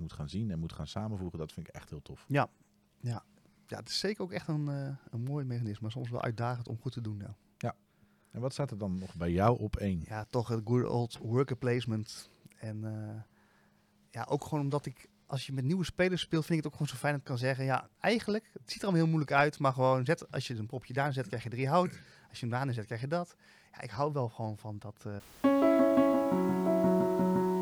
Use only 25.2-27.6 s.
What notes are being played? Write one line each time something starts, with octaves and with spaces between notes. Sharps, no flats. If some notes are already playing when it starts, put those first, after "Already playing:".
C#4
E4
C#4
C#4
C#4
F#3
F#3
E4
F#3
F#3
F#3
F#3